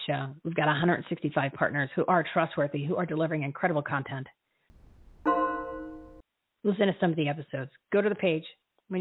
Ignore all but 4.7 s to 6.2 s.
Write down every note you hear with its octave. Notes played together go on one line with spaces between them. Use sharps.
D#4 A#4 C5 F5 C6